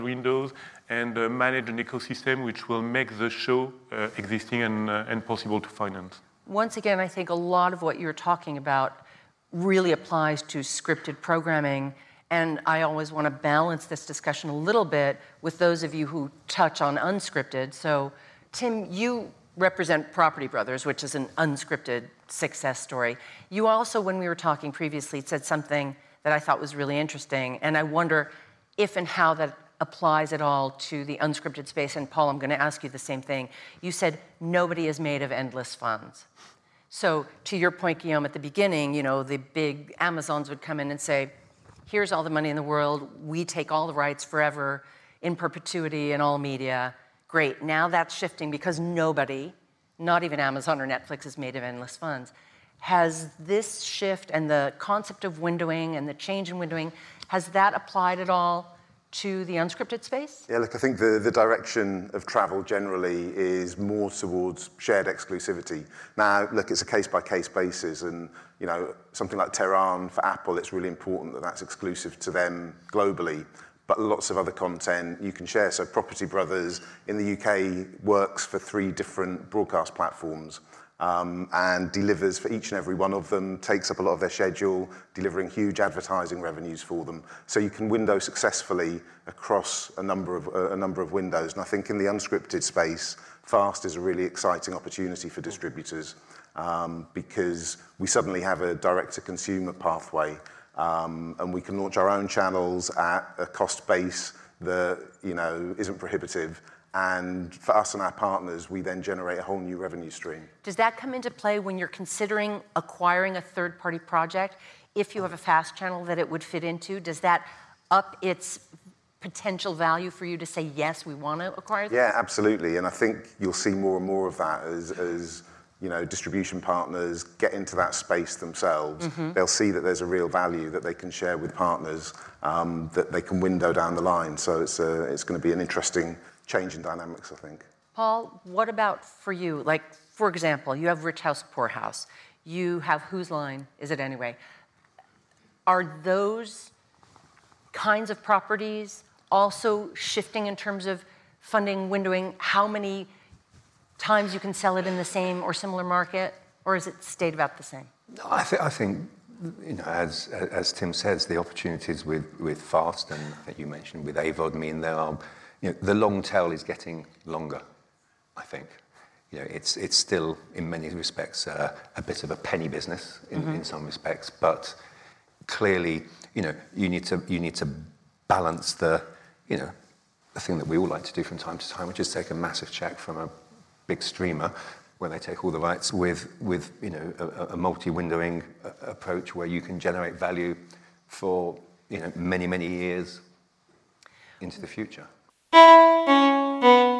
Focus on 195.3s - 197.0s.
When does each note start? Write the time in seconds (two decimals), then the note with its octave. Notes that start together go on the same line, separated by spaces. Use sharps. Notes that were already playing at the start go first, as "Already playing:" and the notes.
195.53 E4
196.07 C#4
196.62 B3